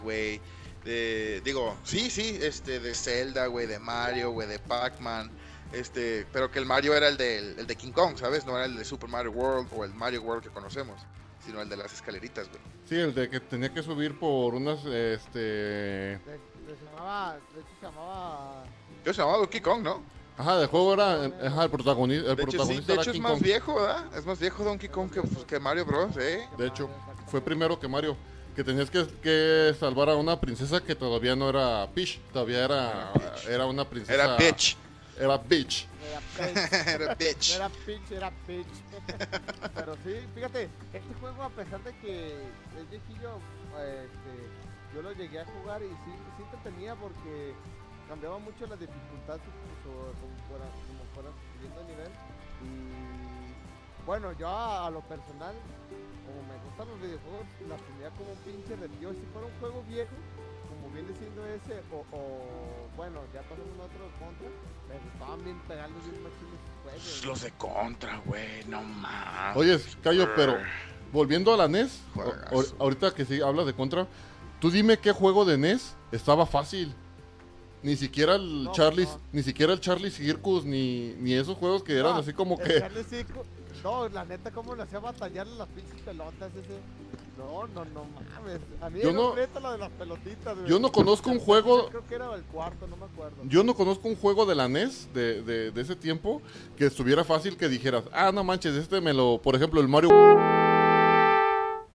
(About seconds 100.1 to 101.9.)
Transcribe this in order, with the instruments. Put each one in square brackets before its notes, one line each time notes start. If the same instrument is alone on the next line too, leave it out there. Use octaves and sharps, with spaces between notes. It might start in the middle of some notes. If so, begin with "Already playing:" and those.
Already playing: [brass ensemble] E3 G#3 B3 F#4 G#4
G4 A4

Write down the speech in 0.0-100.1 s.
güey. De, digo, sí, sí, este, de Zelda, güey, de Mario, güey, de Pac-Man. Este, pero que el Mario era el de, el de King Kong, ¿sabes? No era el de Super Mario World o el Mario World que conocemos, sino el de las escaleritas, güey. Sí, el de que tenía que subir por unas, este... Se llamaba, de hecho se llamaba... Yo se llamaba Donkey Kong, ¿no? Ajá, el juego era, ajá, el, protagoni- el De hecho, sí, protagonista de era hecho es más Kong. viejo, ¿verdad? Es más viejo Donkey Kong que, pues, que Mario Bros, ¿eh? De hecho, fue primero que Mario. Que tenías que, que salvar a una princesa que todavía no era Peach. Todavía era, Era Peach. era una princesa. Era bitch. Era Peach. Era Peach. Era bitch. era pitch. Pero sí, fíjate, este juego a pesar de que es viejillo, este, yo lo llegué a jugar y sí, sí te tenía porque cambiaba mucho la dificultad como fuera, como fuera subiendo de nivel. Y bueno, yo a, a lo personal, como me gustan los videojuegos, la tenía como un pinche retiro. Si fuera un juego viejo, como viene siendo ese, o, o bueno, ya pasamos a otro contra, pero estaban bien pegando bien juegos. Los de contra, güey, no mames. Oye, Cayo, pero volviendo a la NES, o- ahorita que sí hablas de contra, tú dime qué juego de NES estaba fácil. Ni siquiera el No, Charlie, no. ni siquiera el Charlie Circus, ni, ni esos juegos que eran No, así como que. Charlie Circus- No, la neta, ¿cómo le hacía batallarle las pinches pelotas ese? No, no, no mames. A mí Yo era no- un reto la de las pelotitas. Yo no conozco un juego- Creo que era el cuarto, no me acuerdo. Yo no conozco un juego de la NES de, de, de ese tiempo que estuviera fácil que dijeras, ah, no manches, este me lo, por ejemplo, el Mario